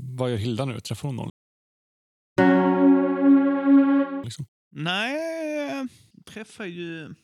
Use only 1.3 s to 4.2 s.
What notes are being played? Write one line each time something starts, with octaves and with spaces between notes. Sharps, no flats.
F#3 C#4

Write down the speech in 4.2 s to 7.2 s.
liksom? Nej, jag träffade ju,